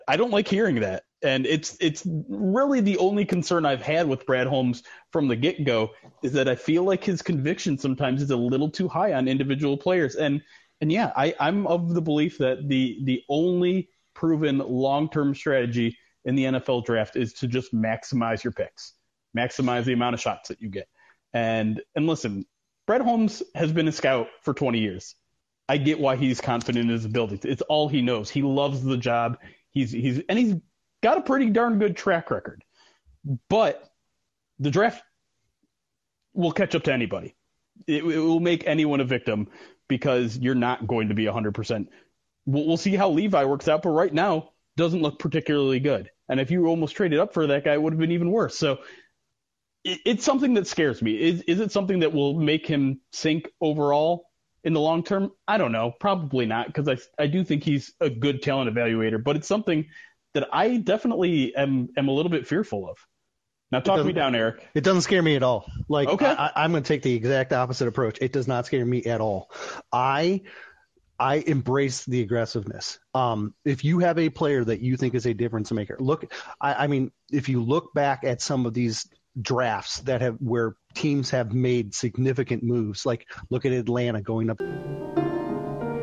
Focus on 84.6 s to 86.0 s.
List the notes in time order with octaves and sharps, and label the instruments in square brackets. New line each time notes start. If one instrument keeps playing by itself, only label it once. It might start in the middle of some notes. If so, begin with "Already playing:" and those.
Already playing: [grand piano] F3 [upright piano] G4
[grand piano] D3
D3
D#4
[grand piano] D3 [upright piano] F4
[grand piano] D#4
G#3
D3
[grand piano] A#3 [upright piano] A#4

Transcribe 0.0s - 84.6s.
I don't like hearing that. And it's it's really the only concern I've had with Brad Holmes from the get go is that I feel like his conviction sometimes is a little too high on individual players. And and yeah, I, I'm of the belief that the the only proven long term strategy in the NFL draft is to just maximize your picks, maximize the amount of shots that you get. And and listen, Brett Holmes has been a scout for 20 years. I get why he's confident in his abilities. It's all he knows. He loves the job. He's he's and he's got a pretty darn good track record. But the draft will catch up to anybody. It, it will make anyone a victim because you're not going to be 100%. We'll, we'll see how Levi works out, but right now doesn't look particularly good. And if you almost traded up for that guy, it would have been even worse. So it, it's something that scares me. Is, is it something that will make him sink overall in the long term? I don't know. Probably not because I, I do think he's a good talent evaluator, but it's something that I definitely am, am a little bit fearful of. Now talk me down, Eric. It doesn't scare me at all. Like, Okay. I, I'm going to take the exact opposite approach. It does not scare me at all. I I embrace the aggressiveness. Um, if you have a player that you think is a difference maker, look. I, I mean, if you look back at some of these drafts that have where teams have made significant moves, like look at Atlanta going up